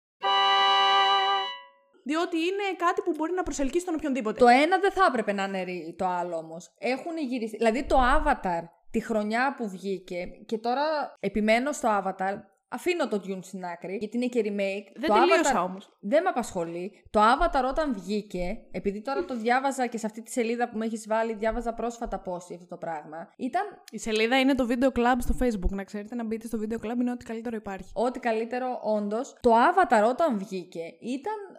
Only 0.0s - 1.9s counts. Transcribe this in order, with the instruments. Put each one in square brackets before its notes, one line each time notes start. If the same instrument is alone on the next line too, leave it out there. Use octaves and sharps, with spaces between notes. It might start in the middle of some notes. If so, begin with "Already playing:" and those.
[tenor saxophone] G4 [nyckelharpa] C#5 B5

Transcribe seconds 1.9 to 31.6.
διότι είναι κάτι που μπορεί να προσελκύσει τον οποιονδήποτε. Το ένα δεν θα έπρεπε να είναι ρί- το άλλο όμως. Έχουν γυριστεί. Δηλαδή το Avatar τη χρονιά που βγήκε και τώρα επιμένω στο Avatar. Αφήνω το Dune στην άκρη, γιατί είναι και remake. Δεν το τελείωσα Avatar όμως. Δεν με απασχολεί. Το Avatar όταν βγήκε, επειδή τώρα το διάβαζα και σε αυτή τη σελίδα που με έχεις βάλει, διάβαζα πρόσφατα πώ αυτό το πράγμα. Ήταν Η σελίδα είναι το Video Club στο Facebook. Να ξέρετε να μπείτε στο Video Club, είναι ό,τι καλύτερο υπάρχει. ό,τι καλύτερο όντως. Το Avatar όταν βγήκε ήταν,